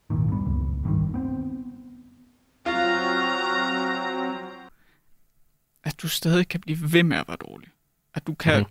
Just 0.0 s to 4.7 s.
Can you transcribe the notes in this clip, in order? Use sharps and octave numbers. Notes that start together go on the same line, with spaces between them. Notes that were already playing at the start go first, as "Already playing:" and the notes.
G#1 D#2 A#2 D#3
G2 B3
C#2 F#2
G#1 G2 B2 D#3
B3 C4
F#3 C4 F4 A#5 C#6 F6 F#6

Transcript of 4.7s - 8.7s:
at du stadig kan blive ved med at være dårlig. At du kan Mhm.